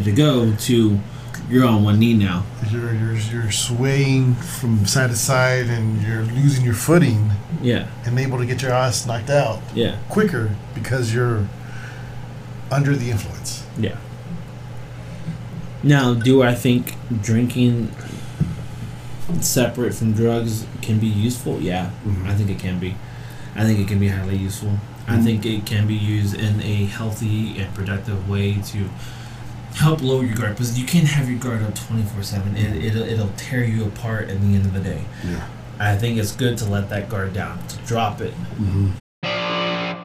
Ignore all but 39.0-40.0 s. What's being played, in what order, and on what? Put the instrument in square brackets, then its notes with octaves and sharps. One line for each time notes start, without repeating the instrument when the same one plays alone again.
[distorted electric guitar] F3 D5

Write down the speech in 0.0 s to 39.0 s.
to go, to you're on one knee now. You're, you're you're swaying from side to side and you're losing your footing Yeah, and able to get your ass knocked out yeah, quicker because you're under the influence. yeah. Now, do I think drinking separate from drugs can be useful? Yeah, I think it can be. I think it can be highly useful. I Mhm. think it can be used in a healthy and productive way to help lower your guard because you can't have your guard up 24 7 it, it'll, it'll tear you apart at the end of the day. Yeah. i think it's good to let that guard down to drop it Mm-hmm.